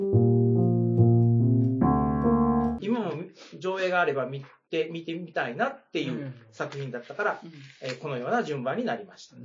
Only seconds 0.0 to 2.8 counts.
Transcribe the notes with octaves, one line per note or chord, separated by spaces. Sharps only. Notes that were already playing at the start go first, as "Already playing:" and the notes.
Already playing: G3
A#2
F3
A#2
C3
D2
A#3